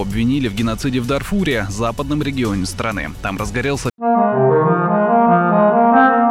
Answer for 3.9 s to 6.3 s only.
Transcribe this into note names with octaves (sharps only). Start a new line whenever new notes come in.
A#3
G#3
C3
D#3
F3
G#3
A#3
F3
G#3
A#3
C4
A#3